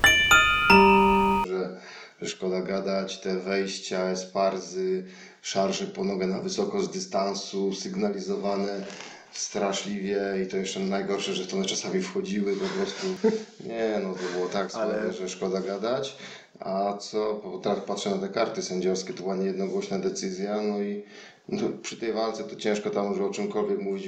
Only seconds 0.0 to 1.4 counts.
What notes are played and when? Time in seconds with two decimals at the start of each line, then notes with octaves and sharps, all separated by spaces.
0.04 A6 D7 F#7
0.31 D#6 F6 D#7
0.70 G3 A#5 E7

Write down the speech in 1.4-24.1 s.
że szkoda gadać, te wejścia, esparzy, szarże po nogę na wysoko z dystansu, sygnalizowane straszliwie i to jeszcze najgorsze, że to one czasami wchodziły po prostu. Nie, no to było tak słabe, Ale- że szkoda gadać. A co, bo teraz patrzę na te karty sędziowskie, to była niejednogłośna decyzja, no i No, przy tej walce to ciężko tam już o czymkolwiek mówić.